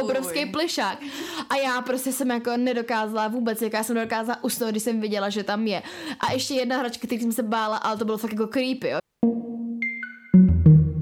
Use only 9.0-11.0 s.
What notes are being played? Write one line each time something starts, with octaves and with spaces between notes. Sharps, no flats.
A#3
C7
F#6
F#3
E2
D#3